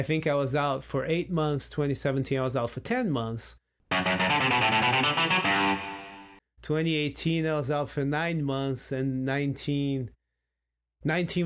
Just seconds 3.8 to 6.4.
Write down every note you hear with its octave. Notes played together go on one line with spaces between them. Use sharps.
F#2
F#2
F#2
D3
C3
B2
A2
A2
B2
C3
D3
E3
F#3
G2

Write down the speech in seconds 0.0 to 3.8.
think I was out for eight months. 2017 I was out for 10 months.